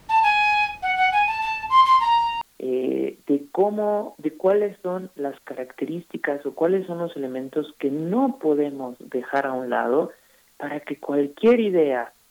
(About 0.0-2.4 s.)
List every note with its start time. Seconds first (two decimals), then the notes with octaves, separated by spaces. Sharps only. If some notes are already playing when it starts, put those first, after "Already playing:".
0.09 A5
0.23 G#5
0.83 F#5
0.96 F#5
1.12 G#5
1.27 A5
1.41 A5
1.70 C6
1.86 C6
2.00 A#5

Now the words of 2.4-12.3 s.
eh, de cómo, de cuáles son las características o cuáles son los elementos que no podemos dejar a un lado para que cualquier idea,